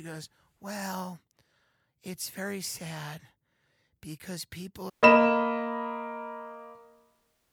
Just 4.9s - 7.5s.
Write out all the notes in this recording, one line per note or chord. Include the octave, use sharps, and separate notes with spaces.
A#3 D#5 B5 E7